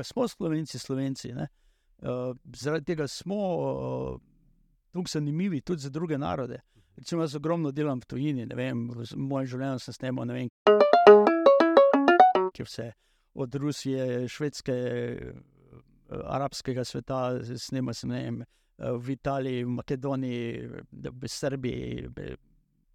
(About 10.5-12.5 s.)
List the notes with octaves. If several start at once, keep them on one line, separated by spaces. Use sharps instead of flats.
G#3
D5
F5
G#3
E4
C#5
E4
C#5
C#4
F4
F#5
F#3